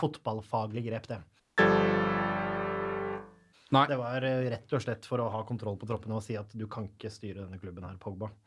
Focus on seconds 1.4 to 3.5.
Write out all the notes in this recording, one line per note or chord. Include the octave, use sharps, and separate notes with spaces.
G1 F3 G3 A4 G#6 A6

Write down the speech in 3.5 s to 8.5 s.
Nei. Det var eh, rett og slett for å ha kontroll på troppene og si at du kan ikke styre denne klubben her, Pogba.